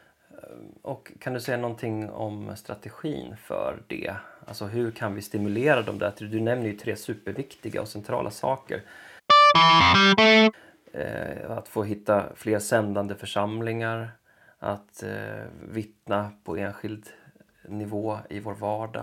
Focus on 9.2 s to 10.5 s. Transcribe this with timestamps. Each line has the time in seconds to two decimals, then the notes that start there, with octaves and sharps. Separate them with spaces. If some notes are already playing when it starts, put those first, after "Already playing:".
9.30 D5
9.55 E3
9.80 F2
9.95 G3
10.18 A3